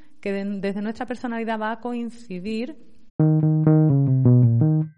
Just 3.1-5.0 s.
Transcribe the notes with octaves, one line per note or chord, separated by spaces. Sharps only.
D#3
D#3
D#3
C#3
C3
B2
A#2
D#3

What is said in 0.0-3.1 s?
que de- desde nuestra personalidad va a coincidir